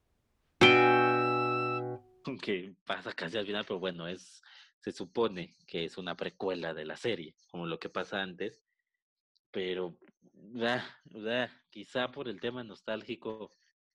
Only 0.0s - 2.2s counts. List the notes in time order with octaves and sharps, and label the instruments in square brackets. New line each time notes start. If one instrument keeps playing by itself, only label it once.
[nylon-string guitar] B2 D4 [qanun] F#4 [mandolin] G5 G#5 [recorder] E6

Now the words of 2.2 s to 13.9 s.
aunque pasa casi al final, pero bueno, es, se supone que es una precuela de la serie, como lo que pasa antes, pero da, da, quizá por el tema nostálgico